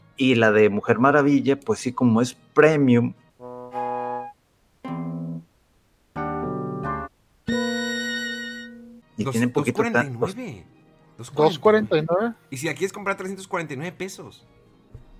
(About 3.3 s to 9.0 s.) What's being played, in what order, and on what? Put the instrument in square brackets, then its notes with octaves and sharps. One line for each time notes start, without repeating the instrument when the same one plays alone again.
[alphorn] B2
[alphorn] B2 [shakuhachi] G#5
[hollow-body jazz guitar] E2 C4
[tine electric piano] D#2 D4 F#5 [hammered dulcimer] G3
[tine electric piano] B2 D3 F#3
[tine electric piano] D2 [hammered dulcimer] C#3 D4 C5
[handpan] A#3 B4 [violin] F#6 A#6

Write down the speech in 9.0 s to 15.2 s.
y Dos- tiene poquito tan- 2.49. 249. Y si aquí es comprar 349 pesos.